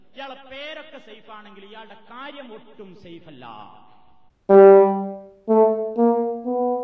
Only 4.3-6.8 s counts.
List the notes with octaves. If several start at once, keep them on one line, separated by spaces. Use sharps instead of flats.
G3
A3
A#3
B3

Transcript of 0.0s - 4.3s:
ഇയാളെ പേരൊക്കെ സേഫാണെങ്കിൽ ഇയാളുടെ കാര്യം ഒട്ടും സേഫല്ല.